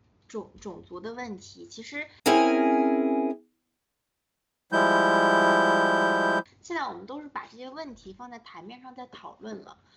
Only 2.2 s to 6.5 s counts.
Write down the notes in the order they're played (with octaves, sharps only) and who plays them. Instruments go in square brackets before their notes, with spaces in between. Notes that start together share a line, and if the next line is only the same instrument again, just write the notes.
[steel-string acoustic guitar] C4 C#4 E4 G#4 A#4 G#5
[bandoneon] F3 G3 G#3 E4 G6